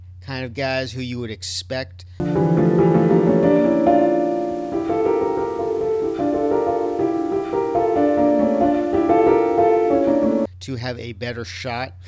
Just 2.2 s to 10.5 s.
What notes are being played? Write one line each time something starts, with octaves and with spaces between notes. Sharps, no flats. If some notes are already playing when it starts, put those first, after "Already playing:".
Already playing: D3 F3
E3 G3
F3 A3
E3 G3
F3 A3
G3 A#3
A3 C#4
A#3 D4
C#4 E4
D4 F4
E4 G4
F4 A4
G4 A#4
G4 A#4
G4 A#4
F4 A4
F4 A4
E4 G4
D4 F4
F4 A4
G4 A#4
F4 A4
E4 G4
E4 G4
G4 A#4
F4 A4
D4 F4
A#3 D4
A3 C#4
D4 F4
E4 G4
F4 A4
G4 A#4
F4 A4
C#4 E4
A#3 D4
A3 C#4